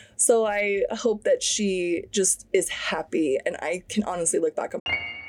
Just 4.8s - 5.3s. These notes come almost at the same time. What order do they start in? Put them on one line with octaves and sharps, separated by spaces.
F7 C7 C#7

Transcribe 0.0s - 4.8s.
so I hope that she just is happy, and I can honestly look back on